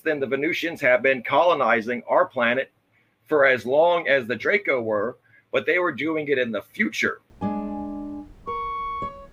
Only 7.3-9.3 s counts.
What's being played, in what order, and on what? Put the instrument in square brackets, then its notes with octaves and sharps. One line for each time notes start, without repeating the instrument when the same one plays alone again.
[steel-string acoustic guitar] G#3 D4 G#5
[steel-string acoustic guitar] A#4 [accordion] C#6
[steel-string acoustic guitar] C#5